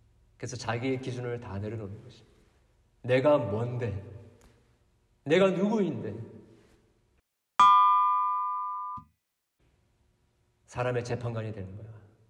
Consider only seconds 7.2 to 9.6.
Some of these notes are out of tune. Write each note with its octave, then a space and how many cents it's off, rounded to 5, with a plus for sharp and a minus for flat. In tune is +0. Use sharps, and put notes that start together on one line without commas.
B5 +25 D6 +35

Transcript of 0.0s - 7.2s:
그래서 자기의 기준을 다 내려놓는 것입니다. 내가 뭔데? 내가 누구인데